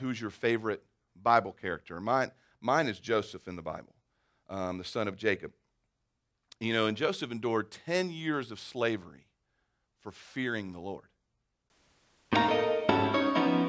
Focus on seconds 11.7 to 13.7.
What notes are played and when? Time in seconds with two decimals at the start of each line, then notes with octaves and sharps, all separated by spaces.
12.33 A2 A#3 D#4 E4 F5 A#5
12.48 A4 A#4 D#5
12.89 G#2 C#4 E4 F#4 G4 A4
13.14 C#4 D#4 C#5
13.35 F3 B3 C#4 D#4 E4